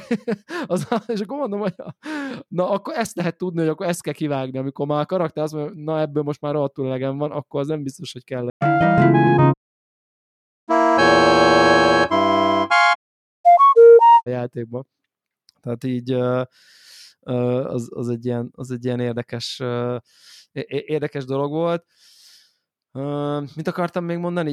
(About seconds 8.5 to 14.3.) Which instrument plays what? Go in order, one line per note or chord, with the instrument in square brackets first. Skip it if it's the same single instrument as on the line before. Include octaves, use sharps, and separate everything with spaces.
[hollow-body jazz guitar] D3 D#3 E4 [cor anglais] F5
[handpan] E3 [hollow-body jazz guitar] G3 D#4 D#5
[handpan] C#3 B3 F4 [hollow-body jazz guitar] G#3 A3 E4
[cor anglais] G#5
[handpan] F4
[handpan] C#3 C#4 [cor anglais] D#4
[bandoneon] A#3 E4
E2 A#2 C#5 G#5 E6 G6
G2 E4 C6
F5 G#5 C6 C#6 F6
[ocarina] F5
C#6
A#4
A#5